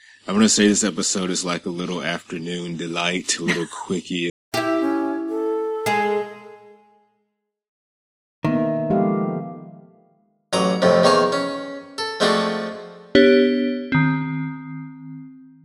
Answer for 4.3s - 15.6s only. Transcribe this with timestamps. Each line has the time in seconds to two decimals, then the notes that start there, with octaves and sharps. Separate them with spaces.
4.54 E4 G4 E5
4.81 C#4
5.29 A4
5.86 G#3 G#4
8.45 D#3 A#3 B3 E5
8.90 F3 G#3 A3 B3 G4 F5
10.53 A1 F#3 A#5 D6 D#6
10.82 F2 A2 C3 F3
11.04 E2 D#3 A#3 C#5 G#5
11.32 C#4
11.98 A4
12.20 F3 G#3 A3 C4 D4 F#4
13.15 B3 D4 G4 C#5
13.92 D#3 C4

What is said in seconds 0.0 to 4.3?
I'm going to say this episode is like a little afternoon delight, a little quickie